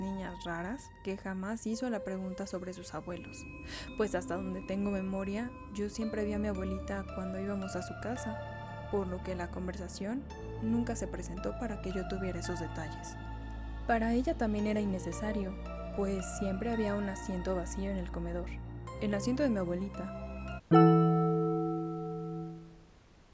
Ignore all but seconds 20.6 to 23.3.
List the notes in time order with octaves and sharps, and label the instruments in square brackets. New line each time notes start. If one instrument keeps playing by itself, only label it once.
[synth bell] E3 E4 A4 F#5 E6